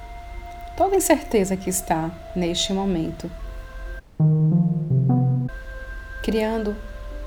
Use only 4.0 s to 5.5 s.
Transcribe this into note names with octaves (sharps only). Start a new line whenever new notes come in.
D#3
F3
C3
B3